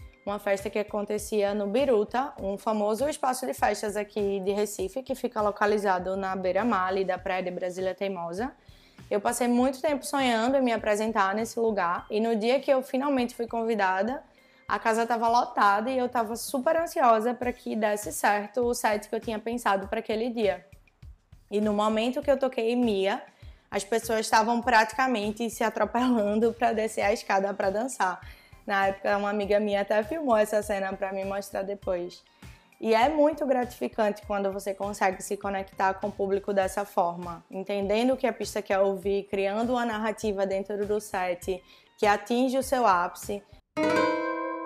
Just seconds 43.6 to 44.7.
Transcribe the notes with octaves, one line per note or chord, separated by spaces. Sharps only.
D#4
B4
E4
C5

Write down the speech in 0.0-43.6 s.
uma festa que acontecia no Biruta, um famoso espaço de festas aqui de Recife, que fica localizado na beira-mar da Praia de Brasília Teimosa. Eu passei muito tempo sonhando em me apresentar nesse lugar e no dia que eu finalmente fui convidada, a casa estava lotada e eu estava super ansiosa para que desse certo o set que eu tinha pensado para aquele dia. E no momento que eu toquei Mia, as pessoas estavam praticamente se atropelando para descer a escada para dançar. Na época, uma amiga minha até filmou essa cena para me mostrar depois. E é muito gratificante quando você consegue se conectar com o público dessa forma, entendendo o que a pista quer ouvir, criando uma narrativa dentro do set que atinge o seu ápice.